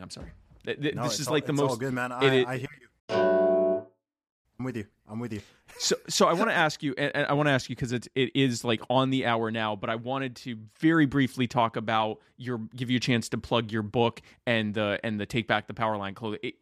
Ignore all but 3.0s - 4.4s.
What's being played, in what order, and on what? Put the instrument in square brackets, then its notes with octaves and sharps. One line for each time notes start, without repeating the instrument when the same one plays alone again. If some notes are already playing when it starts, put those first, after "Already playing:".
[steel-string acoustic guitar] G2 F#3 A3